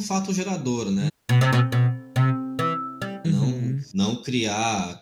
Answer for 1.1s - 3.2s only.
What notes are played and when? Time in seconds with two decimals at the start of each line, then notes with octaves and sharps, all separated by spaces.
1.29 B2
1.41 C3
1.53 B2
1.72 B2
2.16 C3
2.59 E3
3.02 G3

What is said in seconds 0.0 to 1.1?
fato gerador, né?